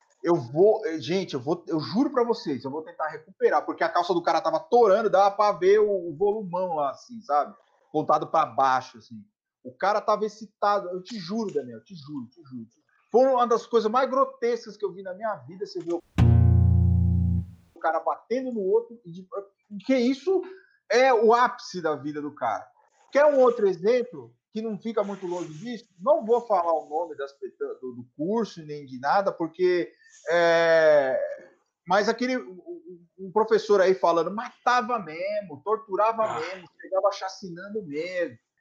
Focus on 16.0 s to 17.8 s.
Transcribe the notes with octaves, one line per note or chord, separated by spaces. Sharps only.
F2 A#2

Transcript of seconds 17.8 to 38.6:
cara batendo no outro, e que isso é o ápice da vida do cara. Quer um outro exemplo que não fica muito longe disso? Não vou falar o nome das, do, do curso nem de nada, porque é, mas aquele um professor aí falando, matava mesmo, torturava ah. mesmo, chegava chacinando mesmo.